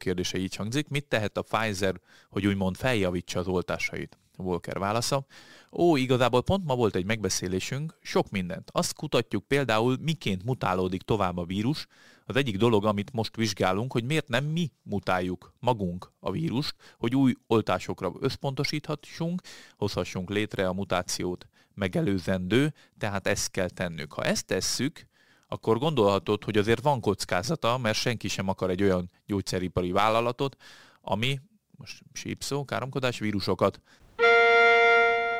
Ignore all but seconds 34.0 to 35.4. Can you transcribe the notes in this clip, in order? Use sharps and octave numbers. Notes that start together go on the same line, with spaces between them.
A#4 F5